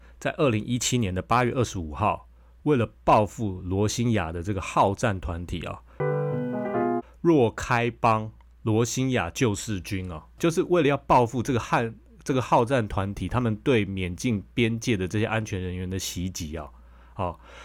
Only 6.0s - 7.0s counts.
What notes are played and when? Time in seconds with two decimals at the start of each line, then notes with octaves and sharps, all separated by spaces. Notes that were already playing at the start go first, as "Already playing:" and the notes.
Already playing: D3 G4 B4
6.10 G3
6.31 B2
6.53 G#3
6.65 G4
6.74 B2 F4 G#4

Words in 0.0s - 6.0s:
在二零一七年的八月二十五号，为了报复罗兴亚的这个好战团体啊，